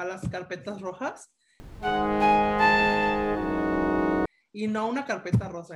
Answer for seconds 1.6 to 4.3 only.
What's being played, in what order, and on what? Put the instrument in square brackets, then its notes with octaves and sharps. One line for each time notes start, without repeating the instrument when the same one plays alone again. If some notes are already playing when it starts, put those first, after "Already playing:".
[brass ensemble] G#2 D#3 G#3 [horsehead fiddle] F#5
[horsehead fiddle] G#5
A5
[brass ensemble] F#2 E3 G#3 D#4 F#4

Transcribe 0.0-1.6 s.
a las carpetas rojas,